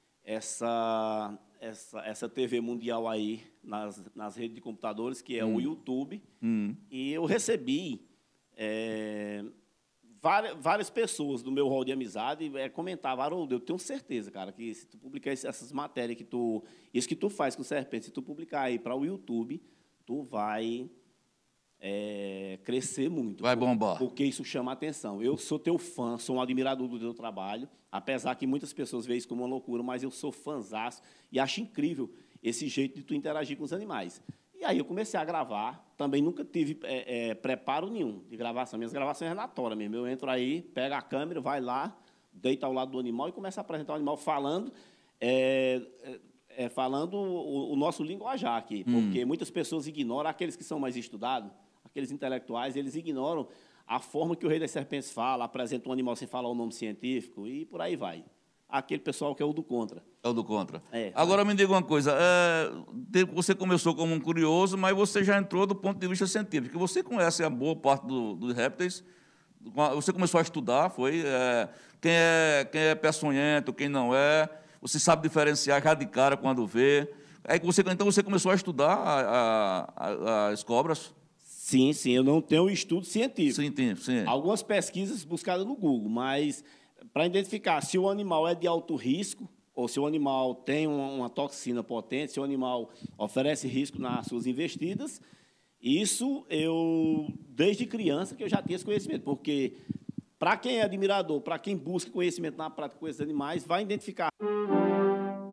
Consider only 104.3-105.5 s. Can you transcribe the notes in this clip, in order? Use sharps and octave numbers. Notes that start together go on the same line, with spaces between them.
G#3 G#4
F3 G3 B3 D4 G4